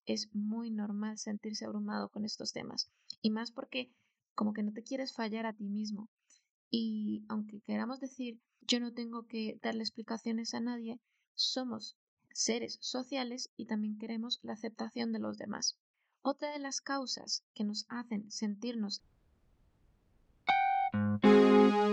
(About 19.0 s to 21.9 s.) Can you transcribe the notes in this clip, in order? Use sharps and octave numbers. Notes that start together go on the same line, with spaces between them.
F#5 G5
G#2
G#3 C4 F#4 G#4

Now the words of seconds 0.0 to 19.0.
es muy normal sentirse abrumado con estos temas, y más porque como que no te quieres fallar a ti mismo. Y aunque queramos decir yo no tengo que darle explicaciones a nadie, somos seres sociales y también queremos la aceptación de los demás. Otra de las causas que nos hacen sentirnos